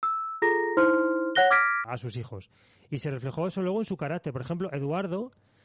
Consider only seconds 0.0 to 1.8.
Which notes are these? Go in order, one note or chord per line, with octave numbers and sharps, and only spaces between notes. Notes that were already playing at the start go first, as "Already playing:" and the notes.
E6
F4 G#4 A4 A#5 A#6
D#4 E4 C5 C6 F6
C#5 F#5 F#6 A#6 G7
D6 F6 G#6 A#6 B6 D7